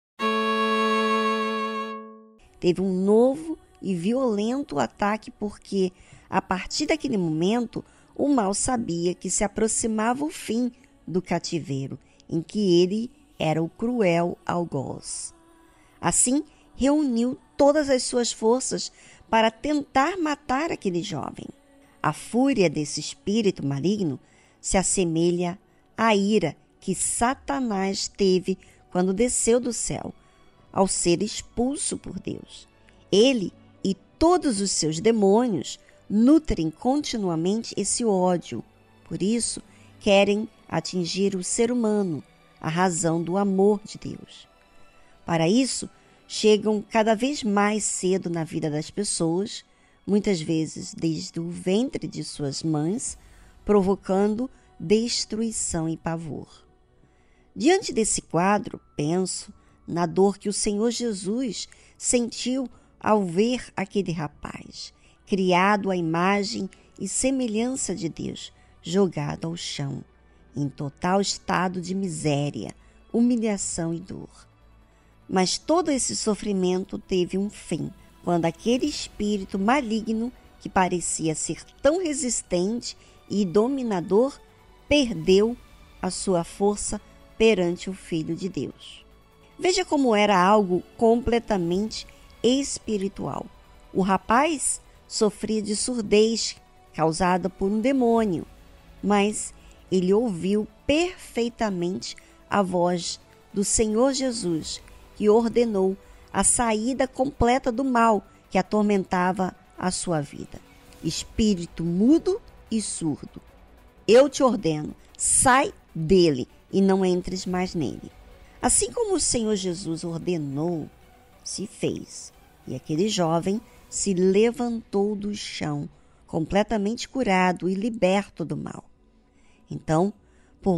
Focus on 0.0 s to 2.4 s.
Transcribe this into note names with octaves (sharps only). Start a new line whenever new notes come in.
A3 C#5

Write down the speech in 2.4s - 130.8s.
teve um novo e violento ataque, porque, a partir daquele momento, o mal sabia que se aproximava o fim do cativeiro, em que ele era o cruel algoz. Assim, reuniu todas as suas forças para tentar matar aquele jovem. A fúria desse espírito maligno se assemelha à ira que Satanás teve quando desceu do céu, ao ser expulso por Deus. Ele e todos os seus demônios nutrem continuamente esse ódio. Por isso, querem atingir o ser humano, a razão do amor de Deus. Para isso, chegam cada vez mais cedo na vida das pessoas, muitas vezes desde o ventre de suas mães, provocando destruição e pavor. Diante desse quadro, penso na dor que o Senhor Jesus sentiu ao ver aquele rapaz, criado à imagem e semelhança de Deus, jogado ao chão, em total estado de miséria, humilhação e dor. Mas todo esse sofrimento teve um fim, quando aquele espírito maligno, que parecia ser tão resistente e dominador, perdeu a sua força perante o Filho de Deus. Veja como era algo completamente espiritual. O rapaz sofria de surdez causada por um demônio, mas ele ouviu perfeitamente a voz do Senhor Jesus, ordenou a saída completa do mal que atormentava a sua vida. Espírito mudo e surdo. Eu te ordeno, sai dele e não entres mais nele. Assim como o Senhor Jesus ordenou, se fez. E aquele jovem se levantou do chão, completamente curado e liberto do mal. Então, por